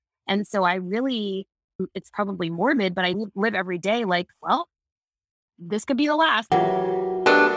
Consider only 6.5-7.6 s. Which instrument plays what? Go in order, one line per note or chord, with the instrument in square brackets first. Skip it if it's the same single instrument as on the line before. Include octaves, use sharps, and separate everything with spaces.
[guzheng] E3 F#3 A#3 [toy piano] F4 F#5 [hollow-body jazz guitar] G4
[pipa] A3 B3 D4 [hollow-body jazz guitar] G4 [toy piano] A#4 D#5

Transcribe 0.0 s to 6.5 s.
And so I really, it's probably morbid, but I live every day like, well, this could be the last.